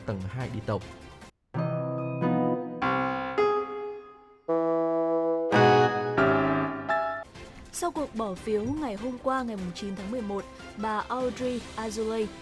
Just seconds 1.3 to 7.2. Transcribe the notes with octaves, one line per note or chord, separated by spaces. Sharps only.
C3 E3 D#5
D#6
F3 B3 D#4
C2
G#4
E3
G#2 B2 F#4 G#4 F#5
G#1 C#4 G4 E5 F6
E5 G#5 E6 A6